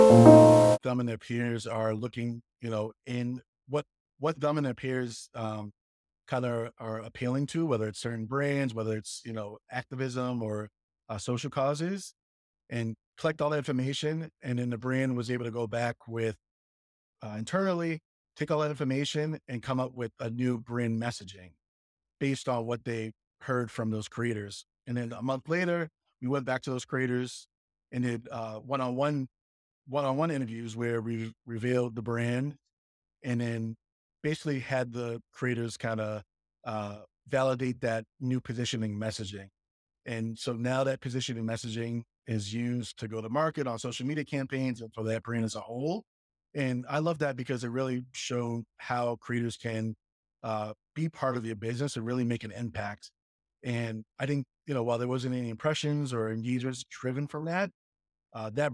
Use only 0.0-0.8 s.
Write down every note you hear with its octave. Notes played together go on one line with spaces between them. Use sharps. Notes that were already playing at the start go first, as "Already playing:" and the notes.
Already playing: A3 A4 C5
A#2
D#4